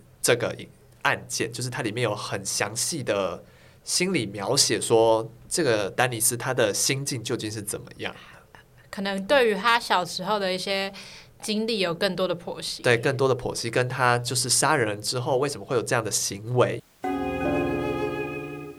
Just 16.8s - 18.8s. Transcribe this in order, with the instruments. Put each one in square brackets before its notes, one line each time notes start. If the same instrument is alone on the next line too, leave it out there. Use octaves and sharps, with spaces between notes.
[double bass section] B1 E2 C4 [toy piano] C#4 F#4 F#5 [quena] G#4
[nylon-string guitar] D3 F4 [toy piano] C#4 D5